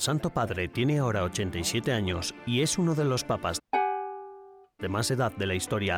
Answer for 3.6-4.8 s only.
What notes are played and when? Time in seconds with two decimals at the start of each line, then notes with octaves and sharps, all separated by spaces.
3.73 G4 F#5 G#5